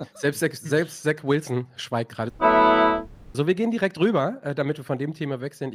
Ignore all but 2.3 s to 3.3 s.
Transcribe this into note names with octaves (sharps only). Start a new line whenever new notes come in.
F#3 A3 B3 E4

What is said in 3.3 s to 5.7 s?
So, wir gehen direkt rüber, äh, damit wir von dem Thema weg sind.